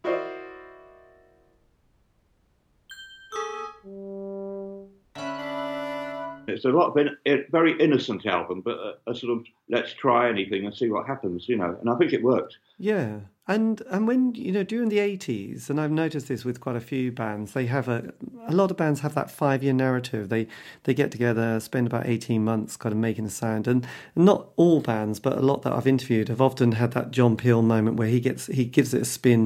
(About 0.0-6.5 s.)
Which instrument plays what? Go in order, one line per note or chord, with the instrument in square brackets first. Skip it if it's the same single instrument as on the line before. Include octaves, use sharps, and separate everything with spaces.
[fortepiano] E4 F#4 A#4 C5 D5 D#5
[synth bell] G6 G7
[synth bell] G#4 D#6 E6 [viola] A4 G#5
[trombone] G3
[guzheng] D3 C#4 [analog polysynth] E5 B5 F#6
[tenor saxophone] D4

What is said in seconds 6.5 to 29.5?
It's a lot of in, very innocent album, but a, a sort of let's try anything and see what happens, you know. And I think it worked. Yeah, and and when you know during the eighties, and I've noticed this with quite a few bands, they have a a lot of bands have that five year narrative. They they get together, spend about eighteen months, kind of making a sound, and not all bands, but a lot that I've interviewed have often had that John Peel moment where he gets he gives it a spin.